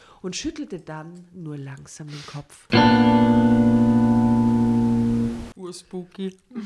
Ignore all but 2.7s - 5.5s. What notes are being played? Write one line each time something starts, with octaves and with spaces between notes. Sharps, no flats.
A#2 B3 D4